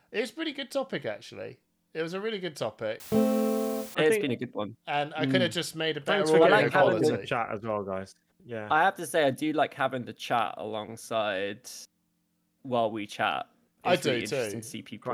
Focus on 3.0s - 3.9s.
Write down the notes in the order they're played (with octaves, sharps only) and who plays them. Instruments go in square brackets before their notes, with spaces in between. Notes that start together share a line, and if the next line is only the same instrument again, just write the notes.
[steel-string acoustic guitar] A3 C4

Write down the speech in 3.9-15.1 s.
It's think... been a good one, and I could have mm. just made a better Thanks for like quality. The chat as well, guys. Yeah, I have to say I do like having the chat alongside while we chat I do really too. Interesting to see people.